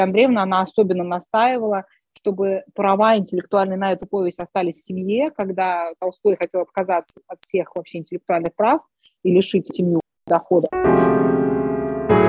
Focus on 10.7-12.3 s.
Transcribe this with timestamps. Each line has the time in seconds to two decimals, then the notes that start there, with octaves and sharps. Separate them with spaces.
10.72 F#4
10.84 D2 C3 F3 G#3 C#4 G4
12.09 A2 F#3 A3 G#4